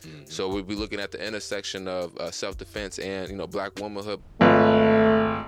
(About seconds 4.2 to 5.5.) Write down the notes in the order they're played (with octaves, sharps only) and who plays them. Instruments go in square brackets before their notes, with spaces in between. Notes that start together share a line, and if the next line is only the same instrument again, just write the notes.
[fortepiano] G#1 F4 B4 [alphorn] A3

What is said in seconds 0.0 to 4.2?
So we'll be looking at the intersection of uh, self-defense and you know black womanhood,